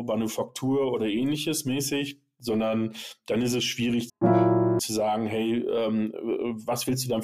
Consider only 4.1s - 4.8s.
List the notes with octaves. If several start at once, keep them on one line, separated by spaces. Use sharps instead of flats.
A#2 F#3 A#3 E4